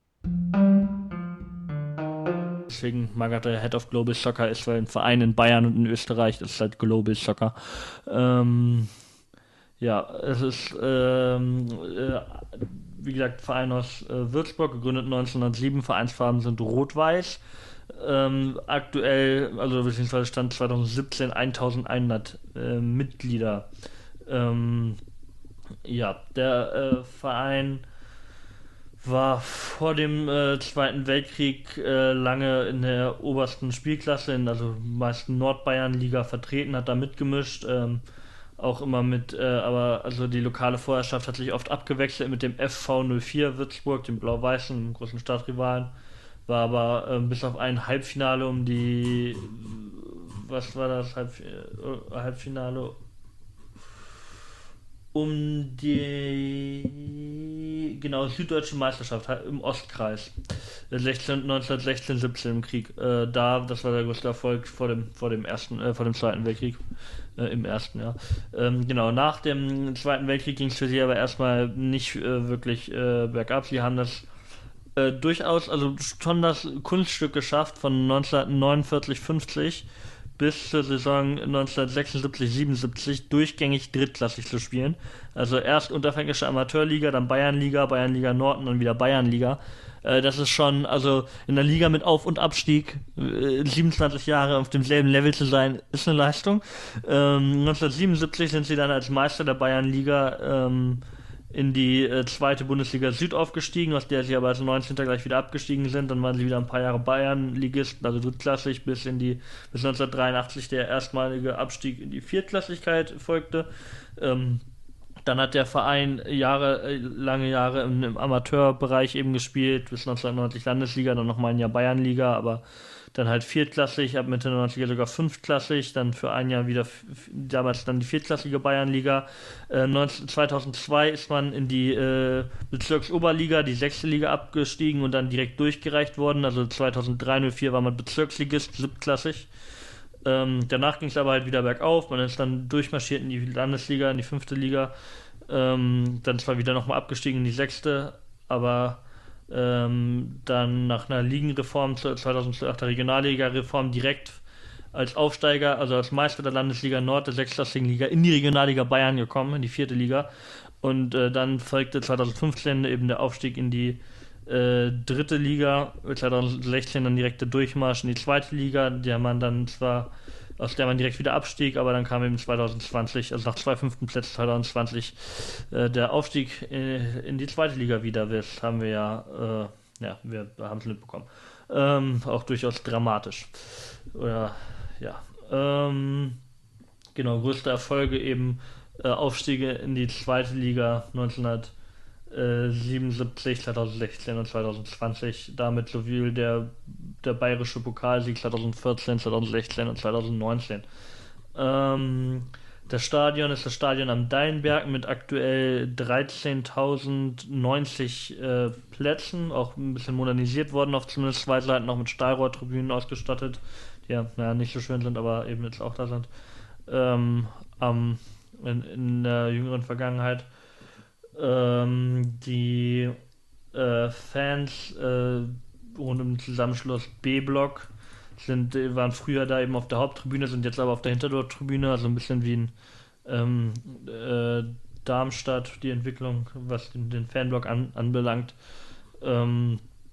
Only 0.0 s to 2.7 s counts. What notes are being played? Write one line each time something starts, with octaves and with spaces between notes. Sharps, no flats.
F3
G3
G#3
F3
F3
D3
D#3
F3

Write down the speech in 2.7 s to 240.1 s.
Deswegen Magath der Head of Global Soccer ist, weil ein Verein in Bayern und in Österreich das ist halt Global Soccer. Ähm, ja, es ist, ähm, äh, wie gesagt, Verein aus äh, Würzburg, gegründet 1907. Vereinsfarben sind rot-weiß. ähm, aktuell, also beziehungsweise Stand 2017 1100 äh, Mitglieder. Ähm, ja, der äh, Verein war vor dem äh, Zweiten Weltkrieg äh, lange in der obersten Spielklasse, in also meisten Nordbayern-Liga vertreten, hat da mitgemischt. Ähm, auch immer mit, äh, aber also die lokale Vorherrschaft hat sich oft abgewechselt mit dem FV04 Würzburg, dem Blau-Weißen, großen Stadtrivalen. War aber äh, bis auf ein Halbfinale um die, was war das, Halb, äh, Halbfinale um die genau süddeutsche Meisterschaft im Ostkreis. 16, 1916 17 im Krieg. Äh, da das war der größte Erfolg vor dem vor dem ersten äh, vor dem zweiten Weltkrieg äh, im ersten ja ähm, genau nach dem zweiten Weltkrieg ging es für sie aber erstmal nicht äh, wirklich äh, bergab. Sie haben das äh, durchaus also schon das Kunststück geschafft von 1949 50 bis zur Saison 1976-77 durchgängig drittklassig zu spielen. Also erst unterfränkische Amateurliga, dann Bayernliga, Bayernliga Nord und dann wieder Bayernliga. Äh, das ist schon, also in der Liga mit Auf- und Abstieg, 27 äh, Jahre auf demselben Level zu sein, ist eine Leistung. 1977 ähm, sind sie dann als Meister der Bayernliga ähm, in die äh, zweite Bundesliga Süd aufgestiegen, aus der sie aber als 19. gleich wieder abgestiegen sind. Dann waren sie wieder ein paar Jahre Bayern-Ligisten, also drittklassig, bis in die bis 1983 der erstmalige Abstieg in die Viertklassigkeit folgte. Ähm, dann hat der Verein Jahre, äh, lange Jahre im, im Amateurbereich eben gespielt, bis 1990 Landesliga, dann nochmal ein Jahr Bayernliga, aber dann halt viertklassig, ab Mitte 90er sogar fünftklassig, dann für ein Jahr wieder, damals dann die viertklassige Bayernliga. Äh, 19, 2002 ist man in die äh, Bezirksoberliga, die sechste Liga abgestiegen und dann direkt durchgereicht worden. Also 2003, 04 war man Bezirksligist, siebtklassig. Ähm, danach ging es aber halt wieder bergauf. Man ist dann durchmarschiert in die Landesliga, in die fünfte Liga. Ähm, dann zwar wieder nochmal abgestiegen in die sechste, aber ähm, dann nach einer Ligenreform 2008 der Regionalliga-Reform direkt als Aufsteiger, also als Meister der Landesliga Nord der sechsklassigen Liga in die Regionalliga Bayern gekommen, in die vierte Liga. Und äh, dann folgte 2015 eben der Aufstieg in die äh, dritte Liga, 2016 dann direkte Durchmarsch in die zweite Liga, der man dann zwar aus der man direkt wieder abstieg, aber dann kam eben 2020, also nach zwei fünften Plätzen 2020, äh, der Aufstieg in, äh, in, die zweite Liga wieder. Das haben wir ja, äh, ja, wir haben es mitbekommen. Ähm, auch durchaus dramatisch. Oder, ja. Ähm, genau, größte Erfolge eben äh, Aufstiege in die zweite Liga 1900. 77, 2016 und 2020. Damit sowohl der, der bayerische Pokalsieg 2014, 2016 und 2019. Ähm, das Stadion ist das Stadion am Deinberg mit aktuell 13.090 äh, Plätzen, auch ein bisschen modernisiert worden, auf zumindest zwei Seiten noch mit Stahlrohrtribünen ausgestattet, die ja naja, nicht so schön sind, aber eben jetzt auch da sind. Ähm, ähm, in, in der jüngeren Vergangenheit. Ähm, die äh, Fans äh, um den Zusammenschluss B-Block sind, waren früher da eben auf der Haupttribüne, sind jetzt aber auf der Hinterdorf-Tribüne, also ein bisschen wie in ähm, äh, Darmstadt, die Entwicklung, was den, den Fanblock an, anbelangt. Ähm,